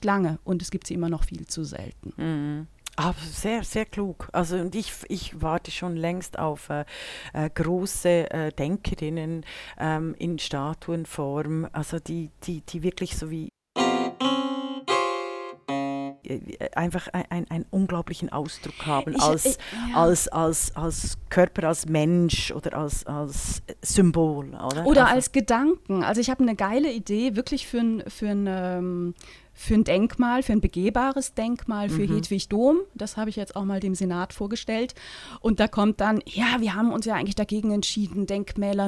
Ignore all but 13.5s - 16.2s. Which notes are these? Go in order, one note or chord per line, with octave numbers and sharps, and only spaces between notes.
F2 B2 F4 G4 A#5
C4 C#4
F4 G4 G#4 C5 C#5
C#3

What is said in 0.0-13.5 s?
lange und es gibt sie immer noch viel zu selten. Mhm. Aber sehr, sehr klug. Also und ich, ich warte schon längst auf äh, äh, große äh, Denkerinnen ähm, in Statuenform, also die, die, die wirklich so wie